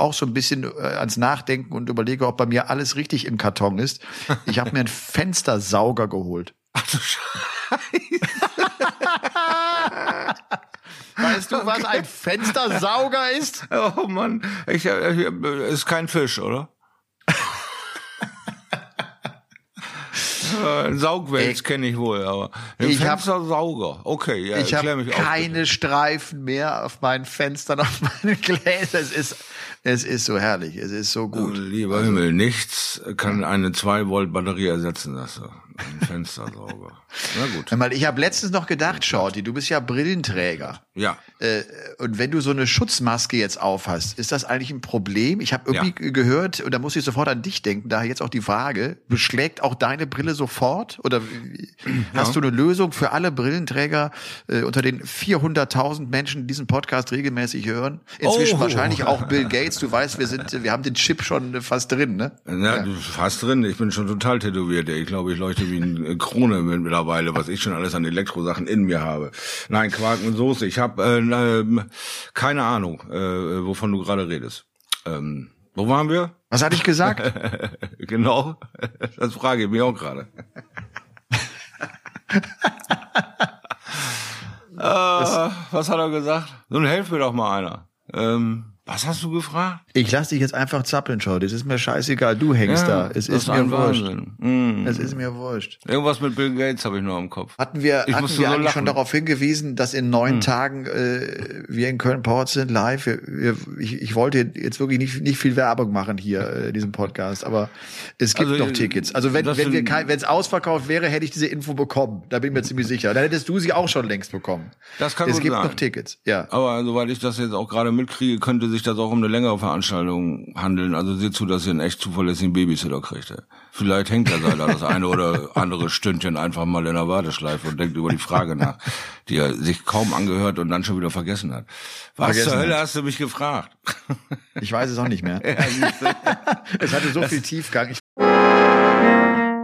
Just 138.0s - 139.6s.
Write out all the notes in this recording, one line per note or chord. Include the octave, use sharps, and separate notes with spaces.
E2 A#2 E3 G3 C4 E4 G#4
A#3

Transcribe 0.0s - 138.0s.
auch so ein bisschen äh, ans Nachdenken und überlege, ob bei mir alles richtig im Karton ist. Ich habe mir einen Fenstersauger geholt. Ach du Scheiße. Weißt du, was ein Fenstersauger ist? Oh Mann, ich, ich, ist kein Fisch, oder? Ein Saugwälz kenne ich wohl, aber ein ich Fenstersauger. Okay, ja, ich habe keine bitte. Streifen mehr auf meinen Fenstern, auf meinen Gläsern. Es ist, es ist so herrlich, es ist so gut. Oh, lieber also, Himmel, nichts kann eine 2 Volt Batterie ersetzen, das so. Ein Fenstersauger. Na gut. Weil ich habe letztens noch gedacht, Shorty, du bist ja Brillenträger. Ja. Äh, und wenn du so eine Schutzmaske jetzt aufhast, ist das eigentlich ein Problem? Ich habe irgendwie ja. gehört, und da muss ich sofort an dich denken, daher jetzt auch die Frage, beschlägt auch deine Brille sofort? Oder hast du eine Lösung für alle Brillenträger äh, unter den 400.000 Menschen, die diesen Podcast regelmäßig hören? Inzwischen oh. wahrscheinlich auch Bill Gates. Du weißt, wir sind, wir haben den Chip schon fast drin, ne? Ja, ja. fast drin. Ich bin schon total tätowiert. Ich glaube, ich leuchte wie eine Krone mittlerweile, was ich schon alles an Elektrosachen in mir habe. Nein, Quark und Soße. Ich habe äh, äh, keine Ahnung, äh, wovon du gerade redest. Ähm, wo waren wir? Was hatte ich gesagt? genau, das frage ich mich auch gerade. äh, was hat er gesagt? Nun helf mir doch mal einer. Ähm, was hast du gefragt? Ich lass dich jetzt einfach zappeln, schau. Das ist mir scheißegal. Du hängst ja, da. Es ist mir wurscht. Mm. Es ist mir wurscht. Irgendwas mit Bill Gates habe ich nur im Kopf. Hatten wir, ich hatten wir so eigentlich lachen. schon darauf hingewiesen, dass in neun hm. Tagen äh, wir in Köln-Port sind live. Wir, wir, ich, ich wollte jetzt wirklich nicht, nicht viel Werbung machen hier äh, in diesem Podcast, aber es gibt also, noch Tickets. Also wenn wenn wir kein, wenn es ausverkauft wäre, hätte ich diese Info bekommen. Da bin ich mir ziemlich sicher. Dann hättest du sie auch schon längst bekommen. Das kann Es gibt sein. noch Tickets. Ja. Aber soweit ich das jetzt auch gerade mitkriege, könnte sich das auch um eine längere Veranstaltung handeln. Also seht zu, dass ihr einen echt zuverlässigen Babysitter kriegt. Vielleicht hängt er da das eine oder andere Stündchen einfach mal in der Warteschleife und denkt über die Frage nach, die er sich kaum angehört und dann schon wieder vergessen hat. Was vergessen zur Hölle hat. hast du mich gefragt? Ich weiß es auch nicht mehr. es hatte so viel Tiefgang, ich